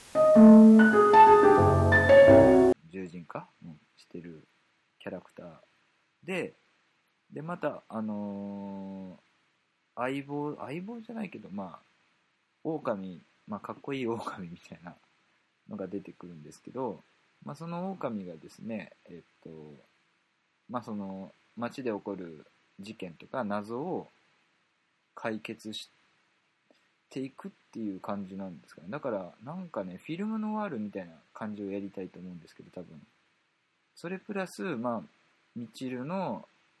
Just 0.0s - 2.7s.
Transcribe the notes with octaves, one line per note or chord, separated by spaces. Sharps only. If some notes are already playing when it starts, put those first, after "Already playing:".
D#5
A3
F#6
G#4
A5
G#4
G4
F#1
A6
C#5
C2
F#4